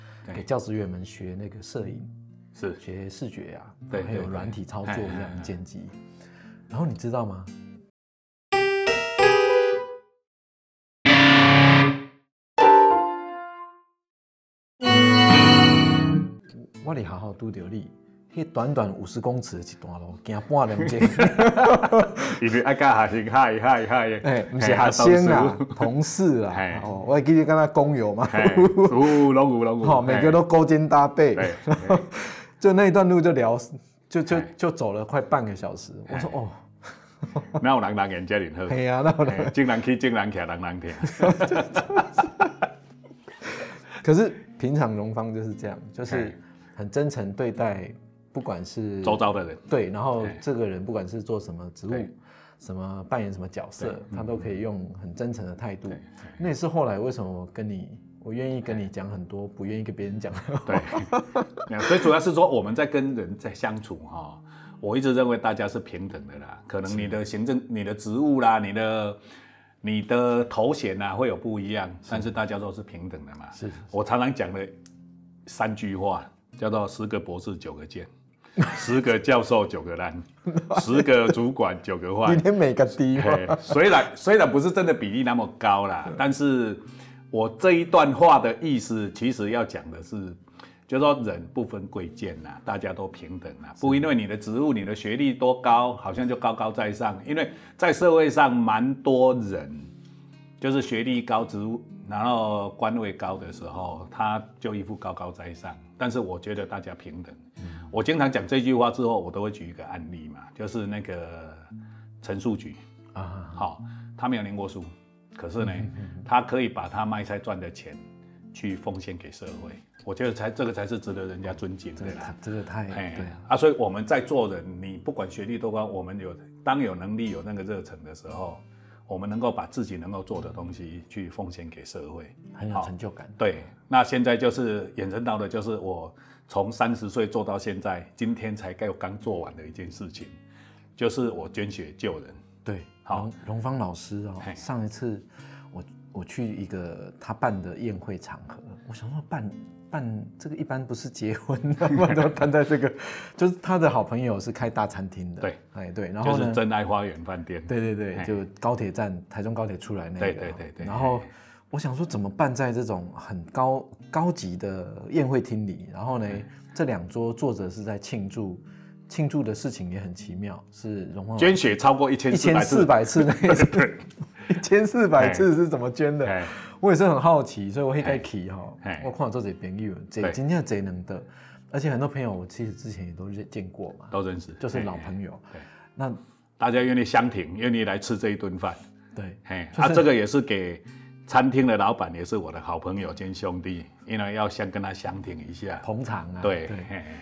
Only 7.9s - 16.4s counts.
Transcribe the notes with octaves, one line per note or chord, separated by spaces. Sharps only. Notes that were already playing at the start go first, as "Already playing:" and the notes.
G4
A#4 E5
G4 G#4 B4
B4
C#3 D5
C4 D4 G4 A#4 B4 A5
F4
A2 B3 F#4 F#6
F#2 D#3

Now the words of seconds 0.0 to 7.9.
给教职员们学那个摄影，是学视觉啊，对还有软体操作这样剪辑。然后你知道吗？